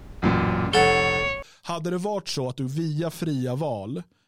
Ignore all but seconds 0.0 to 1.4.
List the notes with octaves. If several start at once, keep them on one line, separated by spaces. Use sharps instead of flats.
A1 F#2 A#2
F1 A4 C#5 F#5 G7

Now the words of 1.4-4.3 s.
Hade det varit så att du via fria val